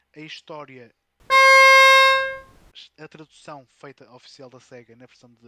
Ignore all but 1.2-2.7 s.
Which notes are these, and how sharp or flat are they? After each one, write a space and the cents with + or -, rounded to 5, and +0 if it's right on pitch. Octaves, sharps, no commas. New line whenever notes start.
C5 +35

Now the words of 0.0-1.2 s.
a história